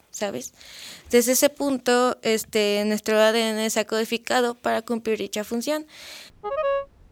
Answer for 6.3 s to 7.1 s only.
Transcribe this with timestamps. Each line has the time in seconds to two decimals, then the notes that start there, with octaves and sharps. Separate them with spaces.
6.44 G#4
6.50 C#5
6.57 D#5
6.63 C#5